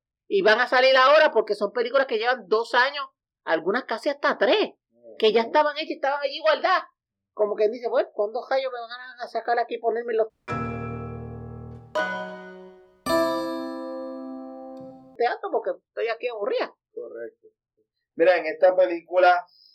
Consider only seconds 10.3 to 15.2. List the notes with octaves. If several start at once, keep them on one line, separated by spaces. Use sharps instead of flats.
D#1 A#3 E6 G#6 D7
F#3 C#4 D#5 B5 F#6
C4 E4 D5